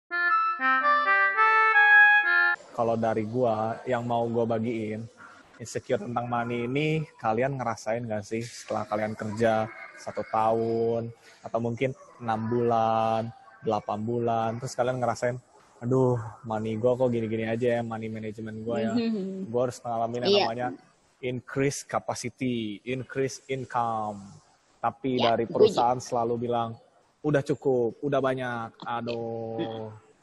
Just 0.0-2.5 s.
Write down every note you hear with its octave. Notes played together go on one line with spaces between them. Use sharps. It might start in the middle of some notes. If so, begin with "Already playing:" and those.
F4
E6
C4
D5
G4
A4
G#5
F4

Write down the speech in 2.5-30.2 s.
kalau dari gue yang mau gue bagiin insecure tentang money ini kalian ngerasain gak sih setelah kalian kerja satu tahun atau mungkin enam bulan delapan bulan terus kalian ngerasain aduh money gue kok gini-gini aja ya money management gue ya gue harus ngalamin yang yeah. namanya increase capacity increase income tapi yeah, dari perusahaan selalu bilang udah cukup, udah banyak. Aduh,